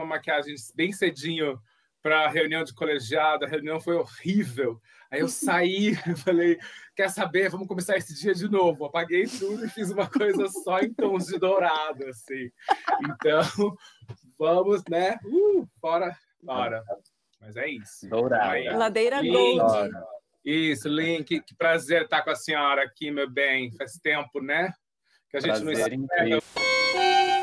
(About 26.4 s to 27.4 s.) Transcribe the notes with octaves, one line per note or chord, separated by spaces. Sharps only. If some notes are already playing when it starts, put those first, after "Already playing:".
C5 C#6
F#4 G5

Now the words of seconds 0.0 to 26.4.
maquiagem bem cedinho para a reunião de colegiado, a reunião foi horrível. Aí eu saí, falei, quer saber, vamos começar esse dia de novo. Apaguei tudo e fiz uma coisa só em tons de dourado, assim. Então, vamos, né? Uh, fora, fora. Mas é isso. Dourado. Aí, Ladeira Gold. Isso, Link, que prazer estar com a senhora aqui, meu bem. Faz tempo, né? Que a gente prazer não espera